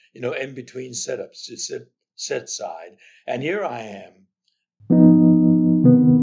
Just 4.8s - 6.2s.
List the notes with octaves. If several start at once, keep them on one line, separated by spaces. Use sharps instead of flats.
F3 B3 D#4
C3 D#3 B3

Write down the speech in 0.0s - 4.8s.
you know, in between setups to set, set side. And here I am,